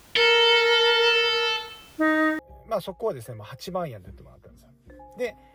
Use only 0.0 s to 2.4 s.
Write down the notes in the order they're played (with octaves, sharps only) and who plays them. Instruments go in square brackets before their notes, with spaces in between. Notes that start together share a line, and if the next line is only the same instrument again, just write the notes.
[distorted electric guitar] A4 [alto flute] A#4
[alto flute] D#4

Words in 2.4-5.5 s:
まあそこはですね、まあ、8番アイアンで打ってもらったんですよ。で、